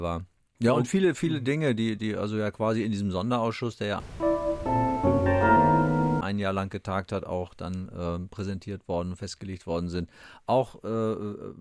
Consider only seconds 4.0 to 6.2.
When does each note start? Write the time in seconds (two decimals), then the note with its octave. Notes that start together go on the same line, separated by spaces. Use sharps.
4.20 E4 D5
4.66 A#2 C4 A4 E5
5.03 F#2 C3 A#3 C#4 F#4
5.26 C5 G5 A5 A#5
5.41 A3 A#3 E4 A#4 B5
5.56 D#3 B3